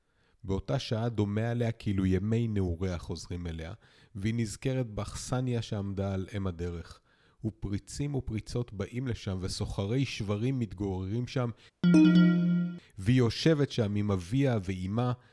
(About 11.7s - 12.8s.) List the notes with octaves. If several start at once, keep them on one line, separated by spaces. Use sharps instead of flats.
F3
D#4
F3
F3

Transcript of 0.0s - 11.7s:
באותה שעה דומה עליה כאילו ימי נעוריה חוזרים אליה, והיא נזכרת באכסניה שעמדה על אם הדרך, ופריצים ופריצות באים לשם, וסוחרי שברים מתגוררים שם,